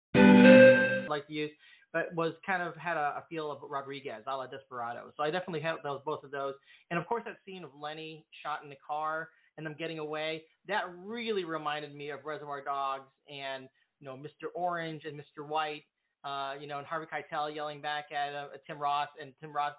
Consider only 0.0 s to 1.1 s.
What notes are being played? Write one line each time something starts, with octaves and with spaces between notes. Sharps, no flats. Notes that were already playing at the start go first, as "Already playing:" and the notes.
B2 G3 D4 B4
B4
C5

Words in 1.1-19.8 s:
liked to use, but was kind of had a, a feel of Rodriguez, a la Desperado. So I definitely had those both of those, and of course that scene of Lenny shot in the car and them getting away, that really reminded me of Reservoir Dogs and you know Mr. Orange and Mr. White. Uh, you know, and Harvey Keitel yelling back at uh, Tim Roth, and Tim Roth